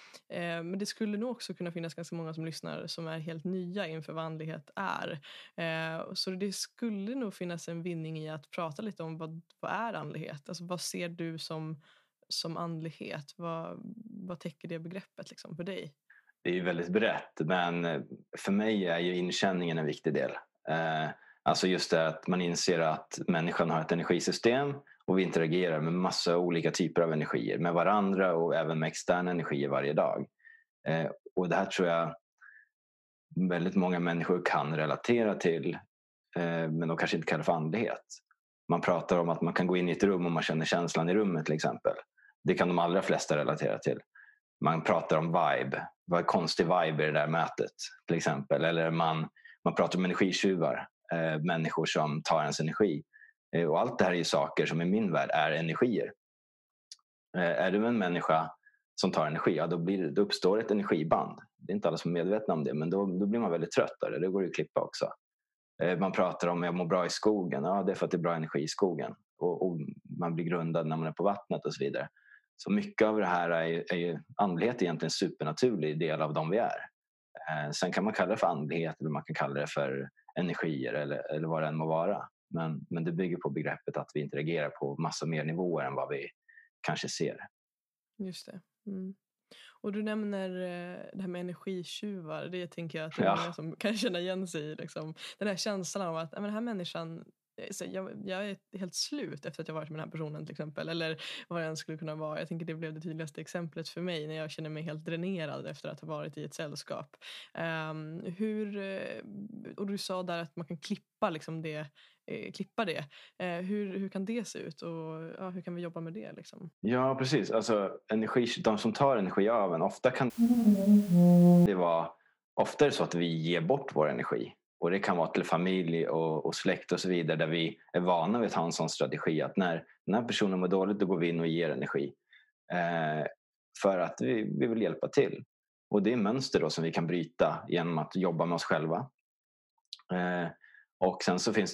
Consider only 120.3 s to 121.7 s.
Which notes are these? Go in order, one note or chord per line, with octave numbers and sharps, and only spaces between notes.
A#3
B3
A#3
G#3
G3
G#3
F3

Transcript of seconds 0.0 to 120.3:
Eh, men det skulle nog också kunna finnas ganska många som lyssnar som är helt nya inför vad andlighet är. Eh, så det skulle nog finnas en vinning i att prata lite om vad, vad är andlighet? Alltså vad ser du som, som andlighet? Vad, vad täcker det begreppet liksom för dig? Det är väldigt brett men eh, för mig är ju inkänningen en viktig del. Eh, alltså just det att man inser att människan har ett energisystem och vi interagerar med massa olika typer av energier med varandra och även med externa energier varje dag. Eh, och det här tror jag väldigt många människor kan relatera till men de kanske inte kallar det för andlighet. Man pratar om att man kan gå in i ett rum och man känner känslan i rummet till exempel. Det kan de allra flesta relatera till man pratar om vibe. Vad är konstig vibe i det där mötet till exempel. Eller man, man pratar om energitjuvar. Eh, människor som tar ens energi. Eh, och allt det här är ju saker som i min värld är energier. Eh, är du en människa som tar energi, ja, då, blir, då uppstår ett energiband. Det är inte alla som är medvetna om det, men då, då blir man väldigt trött av det. Det går det att klippa också. Eh, man pratar om att jag mår bra i skogen. Ja, det är för att det är bra energi i skogen. Och, och, man blir grundad när man är på vattnet och så vidare. Så mycket av det här är är ju andlighet är egentligen en supernaturlig del av de vi är. Eh, sen kan man kalla det för andlighet eller man kan kalla det för energier eller, eller vad det än må vara. Men, men det bygger på begreppet att vi interagerar på massa mer nivåer än vad vi kanske ser. Just det. Mm. Och du nämner eh, det här med energitjuvar. Det tänker jag att det är ja. många som kan känna igen sig i. Liksom. Den här känslan av att men den här människan Eh, så jag, jag, är helt slut efter att jag varit med den här personen till exempel. Eller vad det än skulle kunna vara. Jag tänker det blev det tydligaste exemplet för mig när jag känner mig helt dränerad efter att ha varit i ett sällskap. Um, hur, eh, och du sa där att man kan klippa liksom det. Eh, klippa det. Uh, hur, hur kan det se ut och uh, hur kan vi jobba med det? Liksom? Ja precis. Alltså, energi, de som tar energi av en, ofta kan